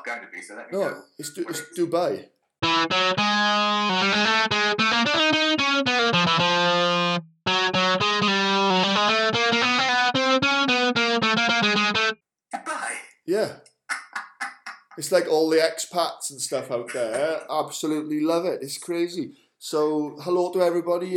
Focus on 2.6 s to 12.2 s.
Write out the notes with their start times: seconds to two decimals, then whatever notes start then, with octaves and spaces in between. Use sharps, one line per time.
2.63 E3
2.91 F#3
3.18 G#3
3.89 F#3
4.01 G3
4.12 G#3
4.25 A3
4.51 G#3
4.79 A3
4.91 A#3
5.06 D4
5.14 E4
5.19 D#4
5.33 D#4
5.59 C#4
5.86 B3
5.99 A#3
6.13 F3
6.27 E3
6.40 F3
7.47 F#3
7.74 F#3
8.01 G#3
8.22 G#3
8.28 G3
8.70 F#3
8.83 G3
8.96 G#3
9.08 A3
9.34 A#3
9.52 A#3
9.61 B3
9.78 C4
9.89 B3
10.15 C4
10.43 C#4
10.68 B3
10.96 A#3
11.23 A3
11.37 A#3
11.49 A#3
11.63 G#3
11.76 G#3
11.95 A3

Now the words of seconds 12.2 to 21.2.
Dubai. Yeah. It's like all the expats and stuff out there absolutely love it. It's crazy. So, hello to everybody